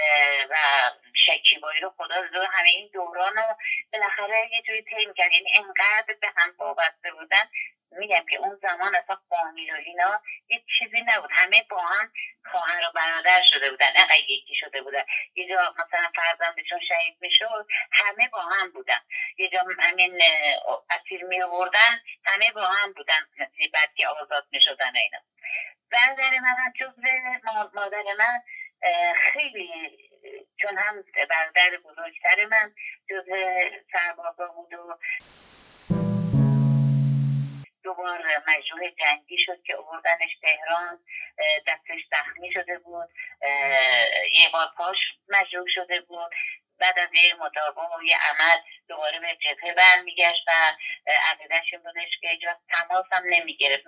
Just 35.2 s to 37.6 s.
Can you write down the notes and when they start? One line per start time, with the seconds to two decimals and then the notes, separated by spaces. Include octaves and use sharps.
35.90 A#2 E3 G3
36.33 C#3 A3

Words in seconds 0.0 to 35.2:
و شکیبایی رو خدا داده بود. همه این دوران رو بالاخره یه جوری تیم کرد یعنی اینقدر به هم وابسته بودن. میگم که اون زمان اصلا فامیل و اینا هیچ چیزی نبود. همه با هم خواهر و برادر شده بودن نه یکی شده بودن. یه جا مثلا فرزندشون شهید می‌شد همه با هم بودن. یه جا همین اسیر می آوردن همه با هم بودن. بعد که آزاد می‌شدن اینا. برادر من جزو مادر من خیلی چون هم برادر بزرگتر من جز سربازا بود و